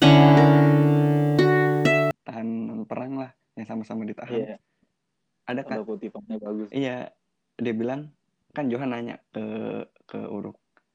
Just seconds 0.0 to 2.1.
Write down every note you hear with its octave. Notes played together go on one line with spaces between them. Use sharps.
D3 C#4 E4 F#5
A#4
F#4
E5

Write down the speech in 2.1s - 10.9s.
tahanan perang lah yang sama-sama ditahan. Iya. ada kan? kutipannya bagus. Iya. Dia bilang kan Johan nanya ke ke Uruk